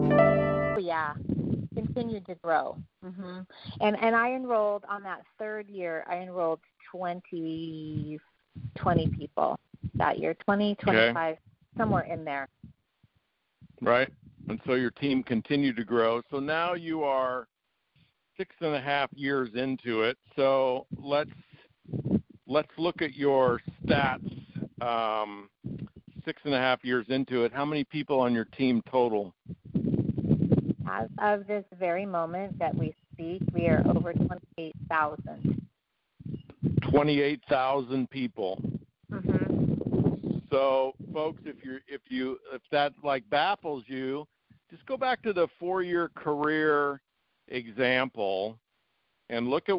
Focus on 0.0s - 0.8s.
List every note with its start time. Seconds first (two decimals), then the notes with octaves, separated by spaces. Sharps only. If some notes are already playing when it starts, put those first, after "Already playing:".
Already playing: E2 D3 G3 D4
0.11 D5
0.18 E5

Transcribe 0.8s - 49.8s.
yeah, continued to grow. hmm And and I enrolled on that third year. I enrolled 20, 20 people that year. Twenty, twenty-five, somewhere in there. right? And so your team continued to grow. So now you are six and a half years into it. So let's let's look at your stats. Um, six and a half years into it, how many people on your team total? As of this very moment that we speak, we are over 28,000. 28,000 people. Mm-hmm. So, folks, if you if you if that like baffles you, just go back to the four-year career example and look at